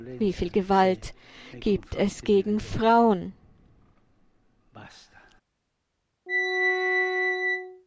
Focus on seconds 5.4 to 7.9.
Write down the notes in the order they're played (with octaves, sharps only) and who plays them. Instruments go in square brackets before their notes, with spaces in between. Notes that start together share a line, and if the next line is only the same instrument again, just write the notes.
[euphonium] F#4 [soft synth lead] B6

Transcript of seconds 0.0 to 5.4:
Wie viel Gewalt gibt es gegen Frauen?